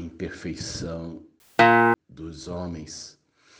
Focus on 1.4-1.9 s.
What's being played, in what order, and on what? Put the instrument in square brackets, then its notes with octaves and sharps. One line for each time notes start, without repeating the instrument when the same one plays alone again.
[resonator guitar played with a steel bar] A#2